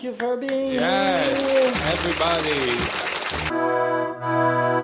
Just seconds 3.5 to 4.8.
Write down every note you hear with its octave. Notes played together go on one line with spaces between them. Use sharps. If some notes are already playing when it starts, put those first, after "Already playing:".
Already playing: B2 B3 E4
B2 B3 E4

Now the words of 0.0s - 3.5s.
you for being Yes, here. everybody.